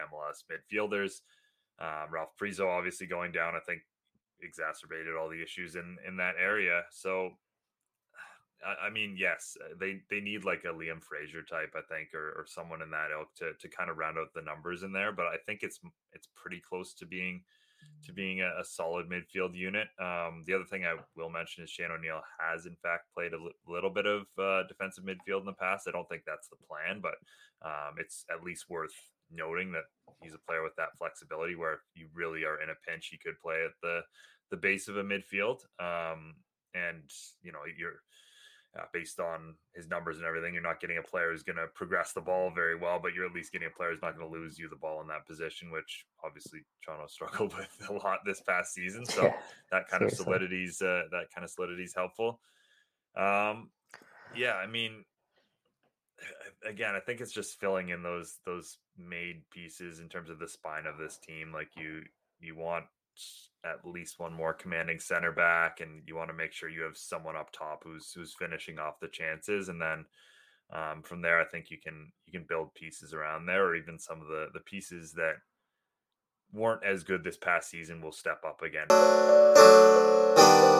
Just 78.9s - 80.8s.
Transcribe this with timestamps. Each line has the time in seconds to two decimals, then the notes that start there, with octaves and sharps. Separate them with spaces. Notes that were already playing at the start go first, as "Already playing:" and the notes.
Already playing: F#3 A3 D4
79.02 C5
79.29 D5
79.56 F#3 A3 D4 C#5
79.96 C5
80.36 D#3 G3 B3 D4 A#4
80.63 C5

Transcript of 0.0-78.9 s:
MLS midfielders. Um, Ralph Priso obviously going down. I think exacerbated all the issues in in that area. So, I, I mean, yes, they they need like a Liam Fraser type, I think, or, or someone in that ilk to to kind of round out the numbers in there. But I think it's it's pretty close to being to being a, a solid midfield unit. Um, the other thing I will mention is Shane O'Neill has in fact played a l- little bit of uh, defensive midfield in the past. I don't think that's the plan, but um, it's at least worth noting that he's a player with that flexibility where if you really are in a pinch, he could play at the the base of a midfield. Um, and you know, you're uh, based on his numbers and everything, you're not getting a player who's going to progress the ball very well, but you're at least getting a player who's not going to lose you the ball in that position, which obviously Toronto struggled with a lot this past season. So yeah, that kind seriously. of solidity's uh, that kind of solidity is helpful. Um, yeah, I mean, again, I think it's just filling in those those made pieces in terms of the spine of this team. Like you you want at least one more commanding center back, and you want to make sure you have someone up top who's who's finishing off the chances, and then um, from there, I think you can you can build pieces around there, or even some of the the pieces that weren't as good this past season will step up again.